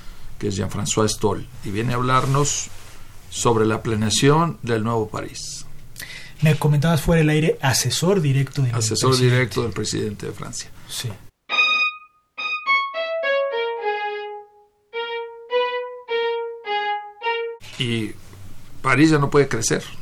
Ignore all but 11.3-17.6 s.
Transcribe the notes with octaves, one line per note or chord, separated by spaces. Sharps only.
D#6
D#6
C#6
E5
C#5
A#4
G#4
A#4
B4
A#4
G#4
A#4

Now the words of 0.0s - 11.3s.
que es Jean-François Stoll, y viene a hablarnos sobre la planeación del nuevo París. Me comentabas fuera del aire, asesor directo del Asesor directo del presidente de Francia. Sí.